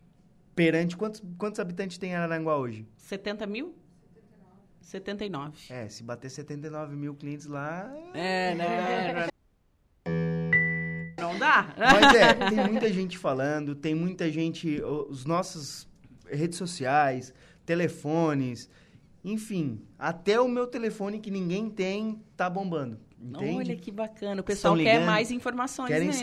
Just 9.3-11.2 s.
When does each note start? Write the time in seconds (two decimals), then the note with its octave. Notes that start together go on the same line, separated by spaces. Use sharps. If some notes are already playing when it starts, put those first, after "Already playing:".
10.06 E2
10.53 B6